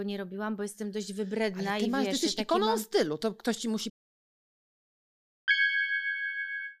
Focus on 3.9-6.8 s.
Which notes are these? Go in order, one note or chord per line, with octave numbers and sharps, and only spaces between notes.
G6 G#6 C#7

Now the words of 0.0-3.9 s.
nie robiłam, bo jestem dość wybredna Ale ty i masz, wiesz, jesteś ikoną mam, stylu, to ktoś ci musi